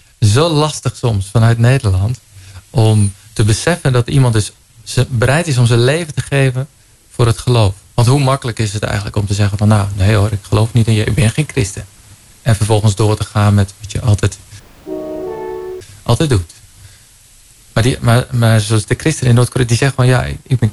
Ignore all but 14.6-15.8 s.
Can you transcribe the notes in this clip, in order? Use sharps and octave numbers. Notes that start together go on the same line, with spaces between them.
D#3 F#3 A3 D#4 F#4
F#4 A4